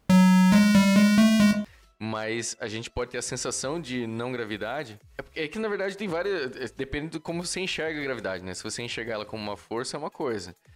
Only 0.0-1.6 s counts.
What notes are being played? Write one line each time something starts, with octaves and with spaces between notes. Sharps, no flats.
F#3
G#3
G3
G#3
A3
G#3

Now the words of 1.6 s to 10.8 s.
Mas a gente pode ter a sensação de não gravidade. É, porque- é que, na verdade, tem várias... é, Depende de como você enxerga a gravidade, né? Se você enxergar ela como uma força, é uma coisa.